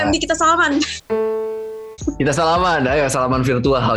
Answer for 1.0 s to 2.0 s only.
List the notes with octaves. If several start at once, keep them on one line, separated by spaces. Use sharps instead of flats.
A3